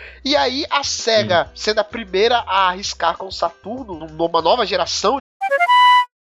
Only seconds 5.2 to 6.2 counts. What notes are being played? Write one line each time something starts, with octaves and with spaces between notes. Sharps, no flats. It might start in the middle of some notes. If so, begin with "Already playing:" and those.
G5
C#5
F5
B5